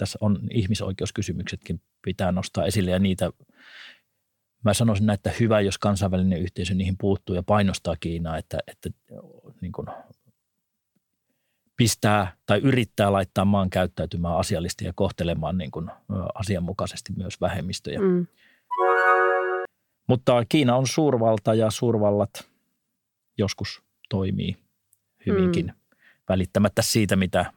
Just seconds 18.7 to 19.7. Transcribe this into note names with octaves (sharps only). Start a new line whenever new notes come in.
B5
F#4 A#4 C#5 C#6
D#6
F#6
D#6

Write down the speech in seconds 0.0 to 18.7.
tässä on ihmisoikeuskysymyksetkin pitää nostaa esille ja niitä mä sanoisin näin, että hyvä, jos kansainvälinen yhteisö niihin puuttuu ja painostaa Kiinaa, että, että niin kuin pistää tai yrittää laittaa maan käyttäytymään asiallisesti ja kohtelemaan niin kuin asianmukaisesti myös vähemmistöjä. Mm.